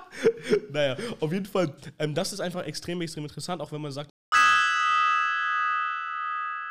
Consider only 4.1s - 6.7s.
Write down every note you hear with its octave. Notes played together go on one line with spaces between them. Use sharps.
D#6 E6 F#6 G#6 B6 E7